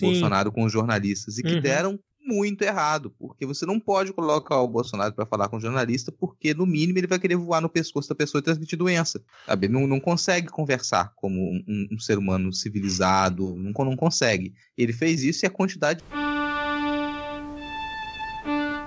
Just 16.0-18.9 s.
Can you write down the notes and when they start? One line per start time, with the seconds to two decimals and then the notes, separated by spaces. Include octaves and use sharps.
16.15 D4
17.61 A5
18.45 D4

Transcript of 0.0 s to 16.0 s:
Sim. Bolsonaro com os jornalistas e que uhum. deram muito errado, porque você não pode colocar o Bolsonaro para falar com o jornalista, porque no mínimo ele vai querer voar no pescoço da pessoa e transmitir doença. Sabe? Não, não consegue conversar como um, um ser humano civilizado, não, não consegue. Ele fez isso e a quantidade